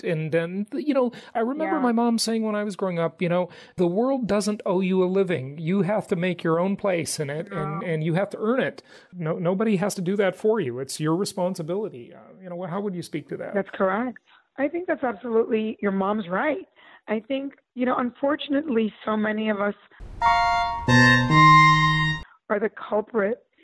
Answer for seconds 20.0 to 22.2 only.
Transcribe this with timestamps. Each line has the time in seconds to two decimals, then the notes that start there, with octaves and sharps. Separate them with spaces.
20.22 F5 A#5 C#6
20.88 B2 C5 A5 A#5
21.30 D#3 A#5 C6